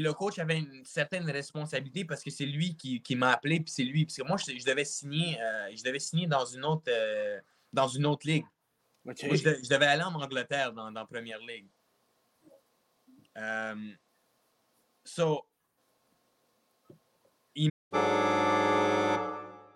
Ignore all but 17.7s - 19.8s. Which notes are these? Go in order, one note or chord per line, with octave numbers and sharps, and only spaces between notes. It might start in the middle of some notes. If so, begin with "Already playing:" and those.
G#2 F#3 D4 G#4 A4 D6